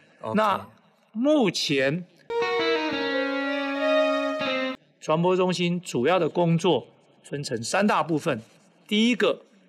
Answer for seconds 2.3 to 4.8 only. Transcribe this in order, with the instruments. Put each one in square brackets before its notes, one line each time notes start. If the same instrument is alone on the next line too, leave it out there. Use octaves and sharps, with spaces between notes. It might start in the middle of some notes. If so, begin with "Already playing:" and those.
Already playing: [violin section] A#4
[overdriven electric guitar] F#4
E4
D#4
D4
C#4
[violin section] C5
D5
D#5
[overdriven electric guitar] C#4
C4